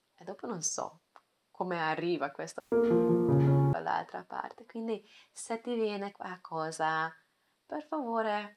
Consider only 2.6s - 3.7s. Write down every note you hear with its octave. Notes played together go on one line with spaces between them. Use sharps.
A#3
F3
F3
C#3
C#4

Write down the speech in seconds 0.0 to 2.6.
e dopo non so come arriva questo